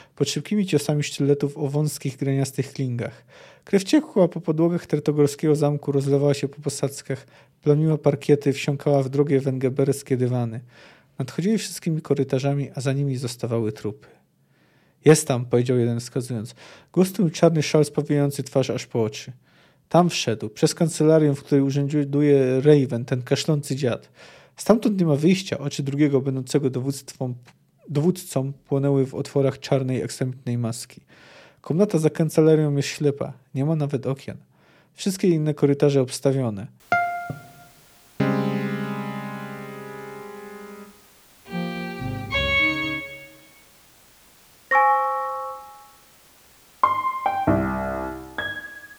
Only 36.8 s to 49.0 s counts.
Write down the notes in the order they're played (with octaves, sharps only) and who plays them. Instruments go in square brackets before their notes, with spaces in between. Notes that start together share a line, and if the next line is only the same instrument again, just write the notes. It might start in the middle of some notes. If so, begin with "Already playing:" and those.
[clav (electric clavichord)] F5
[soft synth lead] C#3 [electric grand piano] G3 G#3 C4
[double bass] F3 A#3 [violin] G4
[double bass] G#1 C3
[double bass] C#2 F#2 [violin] C#5 C#6
[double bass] C#3 D#4
[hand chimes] C5 C#6 E6 [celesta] G#5 A#6
[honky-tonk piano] C6
G5
C2
G#6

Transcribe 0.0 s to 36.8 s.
pod szybkimi ciosami sztyletów o wąskich, greniastych klingach. Krew ciekła po podłogach tertogorskiego zamku, rozlewała się po posadzkach, plamiła parkiety, wsiąkała w drogie węgeberskie dywany. Nadchodzili wszystkimi korytarzami, a za nimi zostawały trupy. Jest tam, powiedział jeden wskazując. Gusty czarny szal spowijający twarz aż po oczy. Tam wszedł, przez kancelarię, w której urzęduje Raven, ten kaszlący dziad. Stamtąd nie ma wyjścia. Oczy drugiego, będącego dowództwą, dowódcą, płonęły w otworach czarnej, ekstremitnej maski. Komnata za kancelarią jest ślepa. Nie ma nawet okien. Wszystkie inne korytarze obstawione.